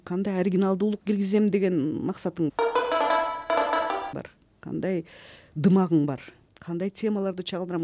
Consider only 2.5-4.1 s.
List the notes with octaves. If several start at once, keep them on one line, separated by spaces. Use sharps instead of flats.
A#4
B4
E4
D4
E4
E4
D4
E4
G4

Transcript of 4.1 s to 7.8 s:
бар кандай дымагың бар кандай темаларды чагылдырам